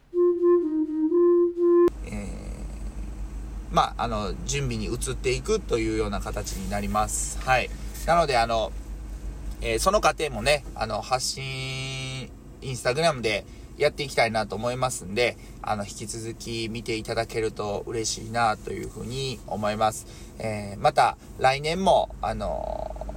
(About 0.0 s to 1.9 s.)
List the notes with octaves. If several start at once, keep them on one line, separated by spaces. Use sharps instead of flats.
F4
F4
D#4
D#4
F4
F4